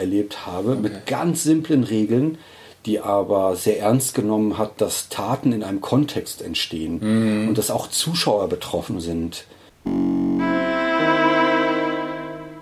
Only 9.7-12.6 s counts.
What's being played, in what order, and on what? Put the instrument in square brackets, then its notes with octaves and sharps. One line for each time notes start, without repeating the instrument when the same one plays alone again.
[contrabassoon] F#1
[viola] C4 E4
[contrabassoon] D#3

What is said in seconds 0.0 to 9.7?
erlebt habe, okay. mit ganz simplen Regeln, die aber sehr ernst genommen hat, dass Taten in einem Kontext entstehen mhm. und dass auch Zuschauer betroffen sind.